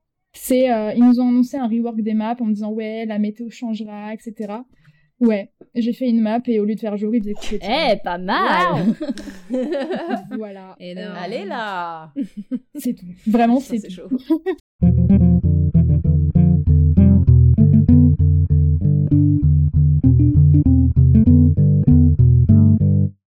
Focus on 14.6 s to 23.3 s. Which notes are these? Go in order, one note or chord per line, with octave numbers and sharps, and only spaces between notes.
E2 B2 F3
F3
E2 B2 G3
F3
F2 D3
E2 B2 E3
D3
E2 D3 E3
F2 D3 F3
E2 D3
F2 C3 G3
E2 B2
G2 D3 A3
A3
F2 D3 B3
F2 D3
E2 D3
G2 D3
G2 D3 D4
E2 D3
E2 D3
E2 B2 C4
D4
F2 D3
D4
E2 B2 C4
E2 C3
A3
F2 D3 B3
G2 D3
E2 D3 B3
E2 B2
G2 D3 A3
G2 D3